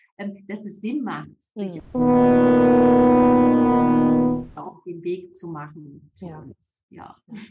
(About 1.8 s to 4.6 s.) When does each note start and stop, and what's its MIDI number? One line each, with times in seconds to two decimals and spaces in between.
1.96 4.41 46
1.96 4.41 51
1.96 4.41 59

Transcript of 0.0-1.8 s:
ähm, dass es Sinn macht, sich mhm.